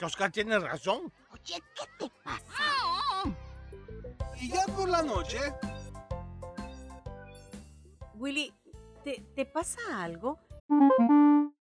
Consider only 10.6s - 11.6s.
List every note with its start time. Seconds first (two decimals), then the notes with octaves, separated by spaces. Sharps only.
10.70 D4
10.80 C#4
10.89 C5
10.99 A#3
11.08 D4